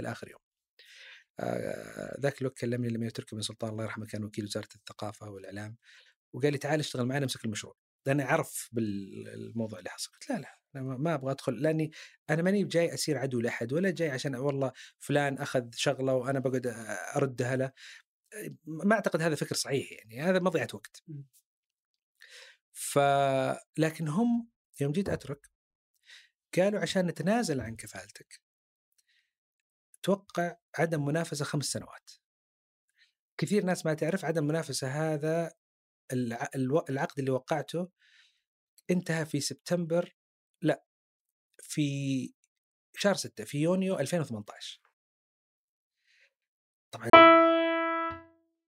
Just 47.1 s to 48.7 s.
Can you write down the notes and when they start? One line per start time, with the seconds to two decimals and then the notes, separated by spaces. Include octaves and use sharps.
47.13 E4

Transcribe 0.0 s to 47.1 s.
لآخر يوم. آه ذاك الوقت كلمني الامير تركي بن سلطان الله يرحمه كان وكيل وزارة الثقافة والإعلام وقال لي تعال اشتغل معنا امسك المشروع. لاني عرف بالموضوع اللي حصل. قلت لا لا أنا ما أبغى أدخل لأني أنا ماني جاي أسير عدو لأحد ولا جاي عشان والله فلان أخذ شغلة وأنا بقعد أردها له ما أعتقد هذا فكر صحيح يعني هذا مضيعه وقت. ف لكن هم يوم جيت أترك قالوا عشان نتنازل عن كفالتك توقع عدم منافسة خمس سنوات. كثير ناس ما تعرف عدم منافسة هذا العقد اللي وقعته انتهى في سبتمبر لا في شهر 6 في يونيو 2018 طبعا